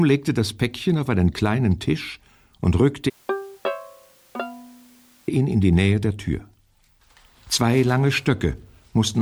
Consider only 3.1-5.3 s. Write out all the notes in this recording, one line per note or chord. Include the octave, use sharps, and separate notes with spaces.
G4
C5 C#5 E5
B3 F5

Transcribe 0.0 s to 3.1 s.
legte das Päckchen auf einen kleinen Tisch und rückte